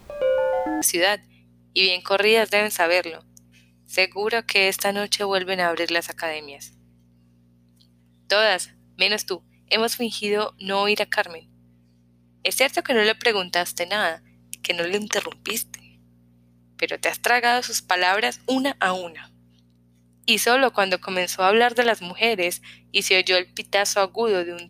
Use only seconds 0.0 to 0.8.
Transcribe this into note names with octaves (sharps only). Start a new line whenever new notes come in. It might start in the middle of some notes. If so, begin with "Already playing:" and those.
D5
C5
A5
F#5
D#4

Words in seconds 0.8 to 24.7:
ciudad y bien corridas deben saberlo. Seguro que esta noche vuelven a abrir las academias. Todas, menos tú, hemos fingido no oír a Carmen. Es cierto que no le preguntaste nada, que no le interrumpiste, pero te has tragado sus palabras una a una. Y solo cuando comenzó a hablar de las mujeres y se oyó el pitazo agudo de un